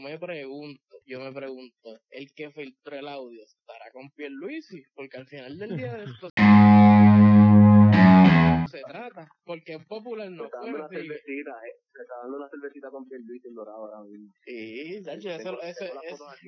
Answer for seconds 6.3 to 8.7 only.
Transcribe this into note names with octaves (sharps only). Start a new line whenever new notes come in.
G#2
F#2
E2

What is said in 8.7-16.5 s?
se trata, porque es popular Se no dando una cervecita, eh, se está dando una cervecita con Pierre Luis en Dorado ahora mismo. Sí, Sacho, eso,